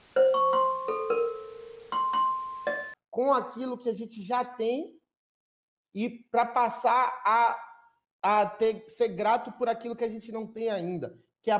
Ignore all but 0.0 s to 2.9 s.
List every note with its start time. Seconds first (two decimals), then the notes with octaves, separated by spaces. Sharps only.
0.16 C5
0.34 C#6
0.53 C6
0.88 A4
1.10 A#4
1.92 C6
2.13 C6
2.67 D#5